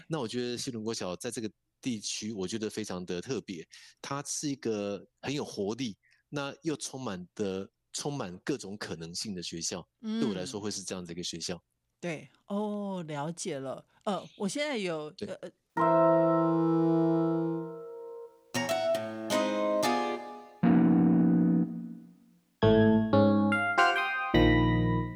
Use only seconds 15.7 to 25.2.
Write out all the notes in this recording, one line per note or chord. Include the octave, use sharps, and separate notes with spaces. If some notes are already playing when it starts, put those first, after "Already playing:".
E3 A#4 C5 E5
E2 C#5 A#5
E5 F#5
A2
G#3 C4 D#4 B4 C5
B3 F4 G4 G#4 D5
F3 A#3 B3 C#4 D#4 F#4
G#1 A2 A3 G#6
G#2 C#4
F5
F4 G4 C5 F#5 G5 F6
G5 C6 D#6
A#1 D#3 F3 B5 A#6